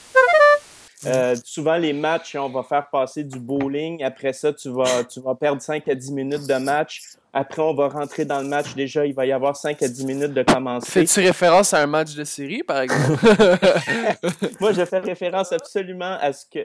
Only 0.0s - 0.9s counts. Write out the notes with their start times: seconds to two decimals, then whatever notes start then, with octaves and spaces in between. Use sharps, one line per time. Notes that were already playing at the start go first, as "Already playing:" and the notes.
0.16 C5
0.22 B4
0.28 F5
0.34 D#5
0.39 D5